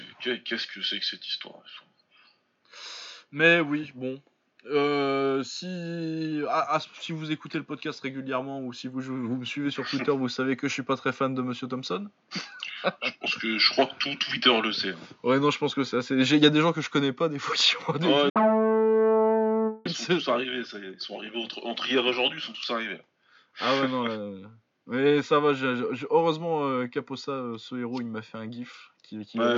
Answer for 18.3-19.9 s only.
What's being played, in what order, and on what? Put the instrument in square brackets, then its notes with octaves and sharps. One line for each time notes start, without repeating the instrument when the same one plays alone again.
[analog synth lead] A3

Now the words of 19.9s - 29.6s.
ils sont tous arrivés, ça. Ils sont arrivés entre, entre hier et aujourd'hui, ils sont tous arrivés. Ah ouais, non, là, Mais ça va, heureusement, euh, Caposa, euh, ce héros, il m'a fait un gif qui, qui va me